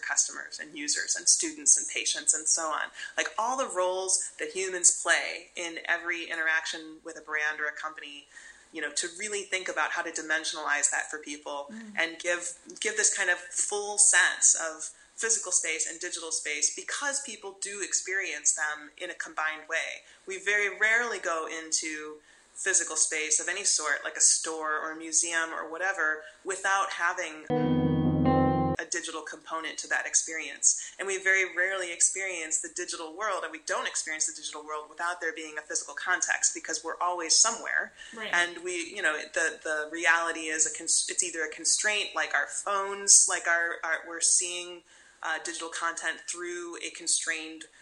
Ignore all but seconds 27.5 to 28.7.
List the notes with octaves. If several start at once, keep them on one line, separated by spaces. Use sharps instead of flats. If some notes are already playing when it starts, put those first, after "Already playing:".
Already playing: D#3 B3
F2
D#3
F2
F2 C4
F2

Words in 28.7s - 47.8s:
a digital component to that experience. And we very rarely experience the digital world, and we don't experience the digital world without there being a physical context because we're always somewhere. Right. And we, you know, the the reality is a cons- it's either a constraint like our phones, like our, our we're seeing uh, digital content through a constrained